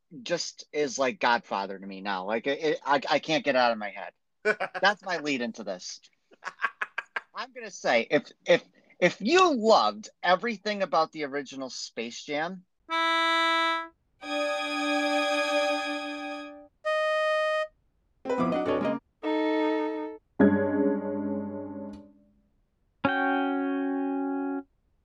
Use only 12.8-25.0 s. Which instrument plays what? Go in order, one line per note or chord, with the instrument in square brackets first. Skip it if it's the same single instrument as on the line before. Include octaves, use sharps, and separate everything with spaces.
[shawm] E4
[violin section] D4 D5 G5 D#6 G#6
[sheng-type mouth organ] D#5
[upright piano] C4 B4
[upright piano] F1 E4 D6 [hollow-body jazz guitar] F3 B3
[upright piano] F#3 F#5 [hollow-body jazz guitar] D4 D#5
[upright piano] F1 D4 C#5 [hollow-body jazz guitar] F#4 A4 D#5
[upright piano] C#3 A#3 [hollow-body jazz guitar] G#3 D#5
[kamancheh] D#4 [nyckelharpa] A4
[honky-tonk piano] G2 G#3 C#4 G#6
[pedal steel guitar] C#4 F#4 G5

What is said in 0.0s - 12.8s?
just is like Godfather to me now. Like it, it, I, I can't get out of my head. That's my lead into this. I'm gonna say if if if you loved everything about the original Space Jam,